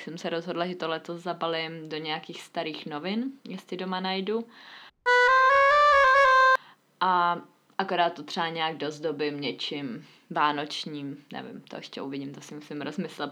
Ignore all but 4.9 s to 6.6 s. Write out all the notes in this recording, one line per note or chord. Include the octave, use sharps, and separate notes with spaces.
B4
C5
C#5
D5
C#5
C5
C#5
C5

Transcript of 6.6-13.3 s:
A akorát to třeba nějak dozdobím něčím vánočním, nevím, to ještě uvidím, to si musím rozmyslet